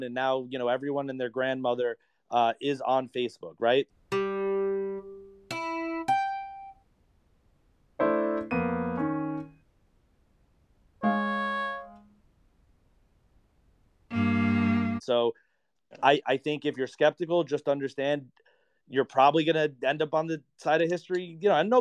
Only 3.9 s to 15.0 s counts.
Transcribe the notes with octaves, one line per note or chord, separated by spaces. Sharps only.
G3
E4
G5
A3 D4 E4 C5 D5
F2 A#3 B3 D#7
D#3 C#4
G#3 C#5 F5
G2 A#3